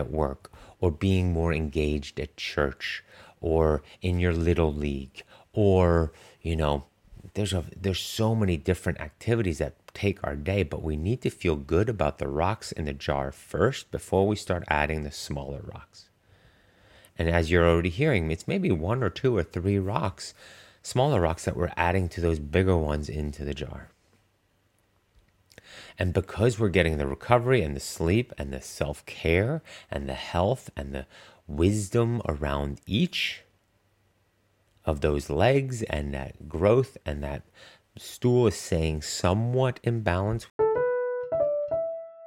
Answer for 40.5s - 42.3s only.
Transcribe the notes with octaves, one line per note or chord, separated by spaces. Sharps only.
A4
B4
E5
D5
E5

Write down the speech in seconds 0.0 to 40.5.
at work or being more engaged at church or in your little league or, you know, there's a there's so many different activities that take our day, but we need to feel good about the rocks in the jar first before we start adding the smaller rocks. And as you're already hearing, it's maybe one or two or three rocks smaller rocks that we're adding to those bigger ones into the jar. And because we're getting the recovery and the sleep and the self care and the health and the wisdom around each of those legs and that growth and that stool is saying somewhat in balance.